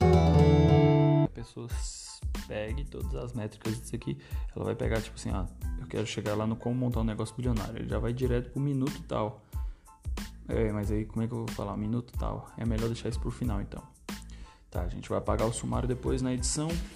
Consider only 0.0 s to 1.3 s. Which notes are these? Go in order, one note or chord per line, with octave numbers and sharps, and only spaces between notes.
E2 F#4
E4
D4
D3 E4
D3